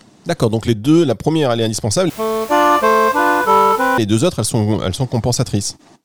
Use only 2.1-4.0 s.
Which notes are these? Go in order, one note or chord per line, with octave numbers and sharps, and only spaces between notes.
A3
D4 F4 D5
A3 C5
D4 F4 B4
G3 A4
C4 B4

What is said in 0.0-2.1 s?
D'accord, donc les deux, la première, elle est indispensable.